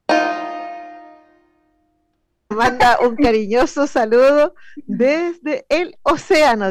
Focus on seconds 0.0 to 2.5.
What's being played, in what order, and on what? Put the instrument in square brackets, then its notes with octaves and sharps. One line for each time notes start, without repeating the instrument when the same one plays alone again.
[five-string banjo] D#4 F4